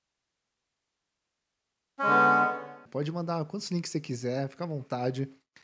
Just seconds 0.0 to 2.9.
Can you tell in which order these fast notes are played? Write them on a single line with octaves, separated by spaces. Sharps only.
C#4 G#3 D3 B3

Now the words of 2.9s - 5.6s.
Pode mandar quantos links você quiser, fica à vontade.